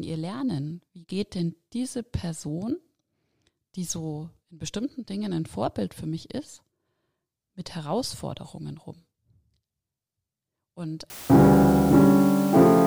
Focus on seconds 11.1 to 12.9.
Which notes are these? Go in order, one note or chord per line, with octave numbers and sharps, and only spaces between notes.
D2 C#3 E3 G3
D3 G3 C#4
C#3 F3 A3 E4 G4